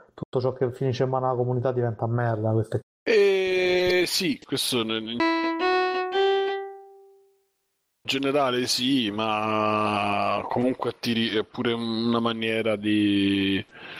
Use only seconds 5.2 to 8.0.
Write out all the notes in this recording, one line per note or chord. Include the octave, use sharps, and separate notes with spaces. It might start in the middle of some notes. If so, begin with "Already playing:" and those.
Already playing: E4
F#4
G4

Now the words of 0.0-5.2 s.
tutto ciò che finisce in mano alla comunità diventa merda queste eh, sì, questo in